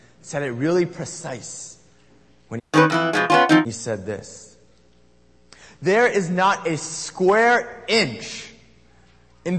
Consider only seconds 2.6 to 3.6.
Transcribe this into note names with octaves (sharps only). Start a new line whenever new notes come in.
D#3 C4 C#4 D#4 B4
F2 E3 E4
B2 F3 G#3
B3 C#4 F4
F3 C4 D#4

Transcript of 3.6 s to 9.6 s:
he said this. There is not a square inch in